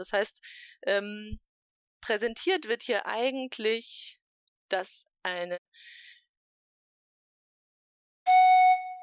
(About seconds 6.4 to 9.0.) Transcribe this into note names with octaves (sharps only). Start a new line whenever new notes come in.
F#5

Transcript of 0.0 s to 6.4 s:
Das heißt, ähm, präsentiert wird hier eigentlich, dass eine